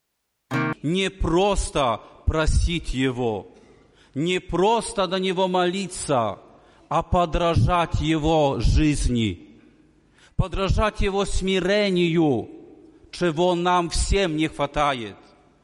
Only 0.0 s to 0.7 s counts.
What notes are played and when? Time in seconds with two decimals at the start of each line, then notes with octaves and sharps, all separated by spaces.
0.51 C3 D#3 A#3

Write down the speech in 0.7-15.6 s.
не просто просить Его, не просто до Него молиться, а подражать Его жизни, подражать Его смирению, чего нам всем не хватает,